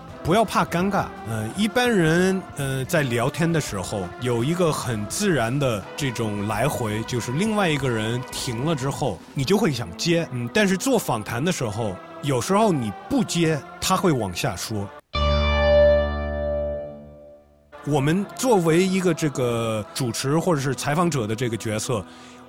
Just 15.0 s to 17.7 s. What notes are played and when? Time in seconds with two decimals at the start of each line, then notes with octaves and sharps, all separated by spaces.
15.15 D2 D5